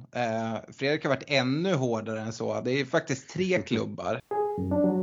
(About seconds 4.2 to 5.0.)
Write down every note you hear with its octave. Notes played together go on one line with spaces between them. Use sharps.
G#4
F#2
D4
F#3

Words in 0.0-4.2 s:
Eh, Fredrik har varit ännu hårdare än så. Det är faktiskt tre klubbar.